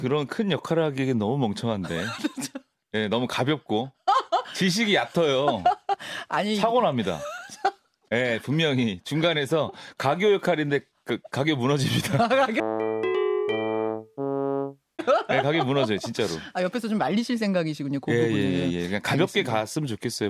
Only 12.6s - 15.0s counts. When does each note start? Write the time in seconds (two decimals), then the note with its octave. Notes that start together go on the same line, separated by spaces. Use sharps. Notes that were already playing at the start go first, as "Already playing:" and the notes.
Already playing: A2
12.80 A4
13.03 F#4
13.15 G#4
13.49 A2 A4
14.18 C#3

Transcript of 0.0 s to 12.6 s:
그런 큰 역할을 하기에는 너무 멍청한데. 예, 너무 가볍고. 지식이 얕아요. 아니 사고 납니다. 예, 분명히 중간에서 가교 역할인데 그 가교 무너집니다.